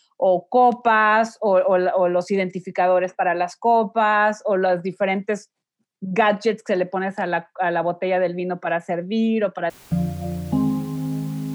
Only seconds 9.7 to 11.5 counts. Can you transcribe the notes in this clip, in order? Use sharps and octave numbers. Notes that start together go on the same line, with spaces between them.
F2 D3 F3
F2 D3 F3
D#3 G#3 C4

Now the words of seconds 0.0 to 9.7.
o copas o, los identificadores para las copas o los diferentes gadgets que le pones a la, a la, botella del vino para servir o para